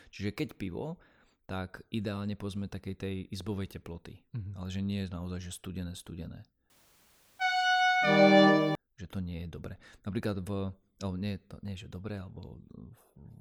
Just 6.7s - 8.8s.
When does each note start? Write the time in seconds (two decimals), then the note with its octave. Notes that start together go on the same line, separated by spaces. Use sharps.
7.41 F#5
8.04 D#3 G3 D5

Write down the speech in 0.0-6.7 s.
Čiže keď pivo, tak ideálne povedzme takej tej izbovej teploty. Mm-hmm. Ale že nie je naozaj, že studené, studené